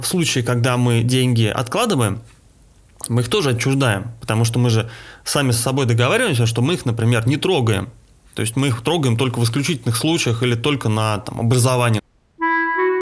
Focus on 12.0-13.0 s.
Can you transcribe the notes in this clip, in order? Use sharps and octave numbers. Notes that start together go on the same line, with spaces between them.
E4
F#4